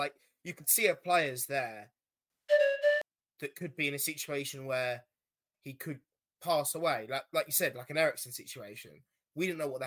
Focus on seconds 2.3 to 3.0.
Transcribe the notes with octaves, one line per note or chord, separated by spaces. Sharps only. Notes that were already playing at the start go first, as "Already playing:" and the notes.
D5
C#5
D5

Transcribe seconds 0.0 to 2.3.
like you could see a players there